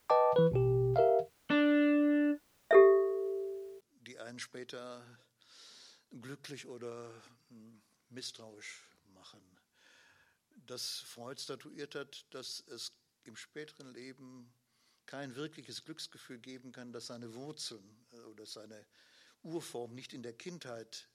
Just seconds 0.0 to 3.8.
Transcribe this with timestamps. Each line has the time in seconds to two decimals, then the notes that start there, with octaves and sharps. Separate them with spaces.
0.10 B4 D#5 G5 A5 D6
0.36 E3 B4
0.51 A1 B2 G4
0.96 G4 A#4 E5 F5
1.50 D4
2.71 G4 A4 E5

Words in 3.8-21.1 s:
die einen später glücklich oder hm, misstrauisch machen. dass Freud statuiert hat, dass es im späteren Leben kein wirkliches Glücksgefühl geben kann, dass seine Wurzeln äh, oder seine Urform nicht in der Kindheit